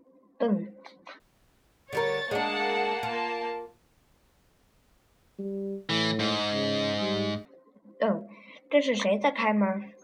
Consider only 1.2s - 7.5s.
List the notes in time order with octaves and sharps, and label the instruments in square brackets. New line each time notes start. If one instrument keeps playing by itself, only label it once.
[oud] D3 G3 A#4 [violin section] C#5 A6
[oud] G#3 D4 [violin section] A#3 F#5 A5
[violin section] A#3 A5 [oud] F4
[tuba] G3
[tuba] A2 [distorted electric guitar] E3
[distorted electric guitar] G#2
[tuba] C#3
G3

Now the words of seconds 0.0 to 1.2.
噔，